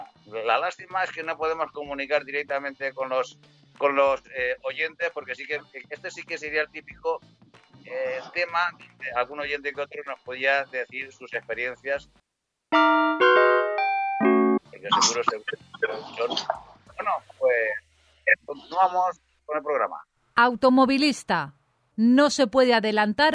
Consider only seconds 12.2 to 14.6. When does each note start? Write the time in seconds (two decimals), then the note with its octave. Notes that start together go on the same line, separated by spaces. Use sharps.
12.72 D#4 E5 A#5 D6 F6
13.20 F#4 B4 C6 F6 G6
13.36 G#4 D#5
13.78 G5
14.21 A3 C#4 F#4